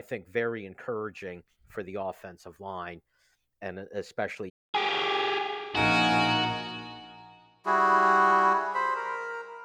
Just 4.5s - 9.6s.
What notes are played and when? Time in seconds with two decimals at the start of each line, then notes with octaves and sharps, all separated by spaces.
4.75 G4 G#4
5.75 A#1 C#3 D#4 F#4 A#4 G#5
7.66 G3 E4 F#4 G#4
8.75 C5 B5
8.95 A#4